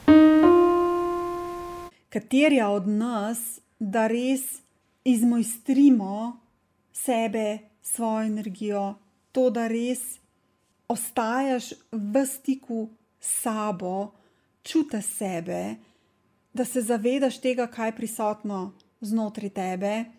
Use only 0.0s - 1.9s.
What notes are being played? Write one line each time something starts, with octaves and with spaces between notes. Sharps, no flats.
D#4
F4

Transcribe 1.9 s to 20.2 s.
katerja od nas, da res izmojstrimo sebe, svojo energijo, to, da res ostajaš v stiku s sabo čuti sebe, da se zavedaš tega, kaj je prisotno znotraj tebe,